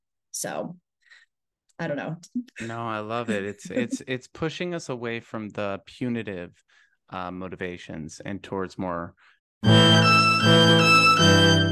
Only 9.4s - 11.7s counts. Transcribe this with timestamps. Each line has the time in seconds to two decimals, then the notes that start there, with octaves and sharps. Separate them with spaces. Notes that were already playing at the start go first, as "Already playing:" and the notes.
9.65 A2 E3 G6
10.03 E6
10.42 A2 E3 G6
10.80 E6
11.18 G2 E3 G6